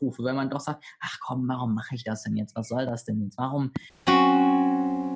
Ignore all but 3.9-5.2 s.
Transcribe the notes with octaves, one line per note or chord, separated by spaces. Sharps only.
F#3 C4 C#4 F#4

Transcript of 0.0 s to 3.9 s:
rufe, wenn man doch sagt, ach komm, warum mache ich das denn jetzt? Was soll das denn jetzt? Warum,